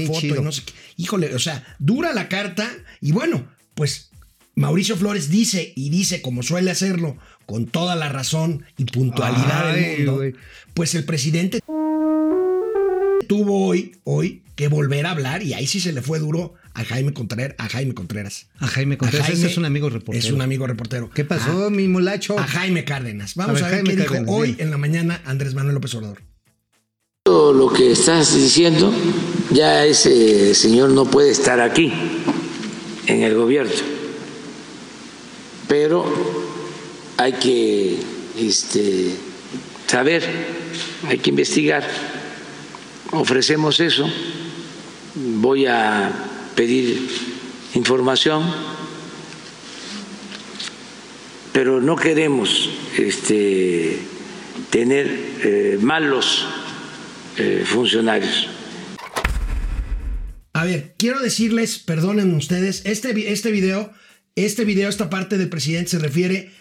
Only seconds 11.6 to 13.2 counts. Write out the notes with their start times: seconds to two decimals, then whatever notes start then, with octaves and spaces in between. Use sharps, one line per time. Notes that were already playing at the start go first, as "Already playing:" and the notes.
11.68 D#4
12.00 D#4
12.31 F#4
12.61 A4
12.75 G4
12.88 F#4
13.01 G4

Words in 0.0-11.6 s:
foto y no sé qué. Híjole, o sea, dura la carta y bueno, pues Mauricio Flores dice y dice como suele hacerlo con toda la razón y puntualidad del mundo. Pues el presidente